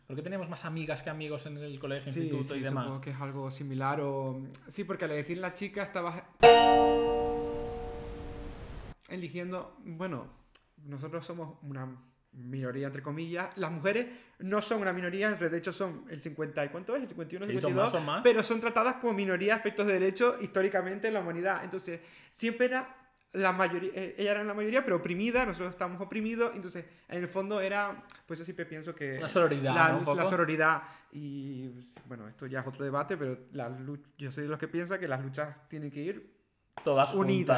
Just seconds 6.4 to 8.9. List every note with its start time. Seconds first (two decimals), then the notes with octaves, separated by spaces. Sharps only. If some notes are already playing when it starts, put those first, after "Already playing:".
6.43 A#3 D4 F#5 A#5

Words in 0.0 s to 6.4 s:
¿Por qué teníamos más amigas que amigos en el colegio, Sí, instituto y demás? supongo que es algo similar o... Sí, porque al elegir la chica estabas